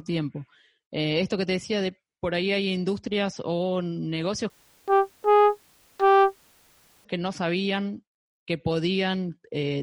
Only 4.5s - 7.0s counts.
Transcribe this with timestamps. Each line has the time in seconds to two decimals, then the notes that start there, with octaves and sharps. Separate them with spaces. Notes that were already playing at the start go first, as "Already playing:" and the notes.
4.89 G4
5.26 G#4
6.02 G4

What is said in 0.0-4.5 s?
tiempo. Eh, esto que te decía de por ahí hay industrias o negocios